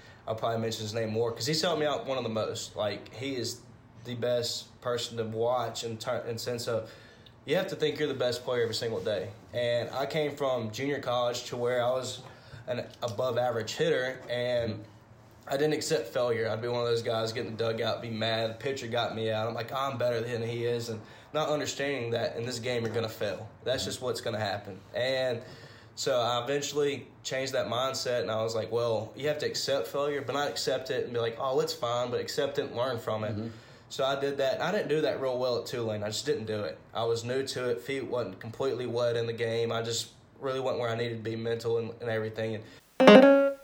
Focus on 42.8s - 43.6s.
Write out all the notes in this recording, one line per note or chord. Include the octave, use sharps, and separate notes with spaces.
C4
G#3
C4
C#4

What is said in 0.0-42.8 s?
I'll probably mention his name more because he's helped me out one of the most. Like, he is the best person to watch in, in sense of you have to think you're the best player every single day. And I came from junior college to where I was an above average hitter, and I didn't accept failure. I'd be one of those guys getting the dugout, be mad. The pitcher got me out. I'm like, oh, I'm better than he is, and not understanding that in this game you're to fail. That's just what's to happen. And so I eventually changed that mindset, and I was like, well, you have to accept failure, but not accept it and be like, oh, it's fine, but accept it and learn from it. Mm-hmm. So I did that. I didn't do that real well at Tulane. I just didn't do it. I was new to it. Feet wasn't completely wet in the game. I just really wasn't where I needed to be mental and, and everything. And